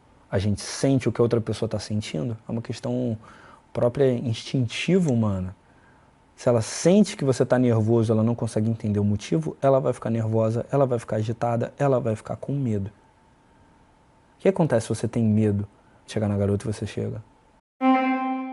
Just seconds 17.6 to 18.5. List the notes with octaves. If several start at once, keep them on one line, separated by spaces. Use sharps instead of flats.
C4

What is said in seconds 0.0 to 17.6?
A gente sente o que a outra pessoa está sentindo? É uma questão própria instintiva humana. Se ela sente que você está nervoso, ela não consegue entender o motivo, ela vai ficar nervosa, ela vai ficar agitada, ela vai ficar com medo. O que acontece se você tem medo de chegar na garota e você chega?